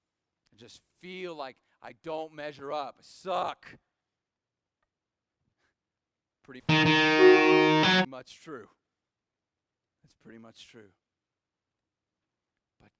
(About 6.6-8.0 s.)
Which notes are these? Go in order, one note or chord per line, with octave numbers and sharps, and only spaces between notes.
D#3
D#3
F#4
F#3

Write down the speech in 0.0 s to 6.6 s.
I just feel like I don't measure up. I suck. Pretty